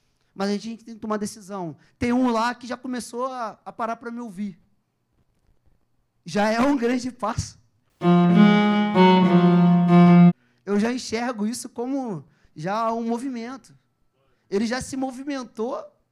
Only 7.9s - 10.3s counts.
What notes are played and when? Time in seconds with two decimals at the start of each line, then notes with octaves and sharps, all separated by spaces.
8.02 F3
8.32 G#3
8.95 F#3
9.26 F3
9.88 F3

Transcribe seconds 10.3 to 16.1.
Eu já enxergo isso como já um movimento. Ele já se movimentou